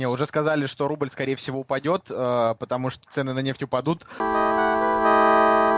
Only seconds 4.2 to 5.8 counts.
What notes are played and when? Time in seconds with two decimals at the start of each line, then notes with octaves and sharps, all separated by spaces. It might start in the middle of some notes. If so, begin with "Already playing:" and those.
Already playing: A3 E4 G4
4.34 D#5
4.57 F#5
4.81 B4
5.04 D#5